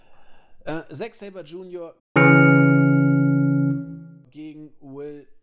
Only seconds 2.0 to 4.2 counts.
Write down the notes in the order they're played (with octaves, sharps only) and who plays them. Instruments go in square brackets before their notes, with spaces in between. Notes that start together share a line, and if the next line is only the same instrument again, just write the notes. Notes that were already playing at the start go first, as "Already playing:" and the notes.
[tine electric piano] C#3 E3 C#4 F6 C#7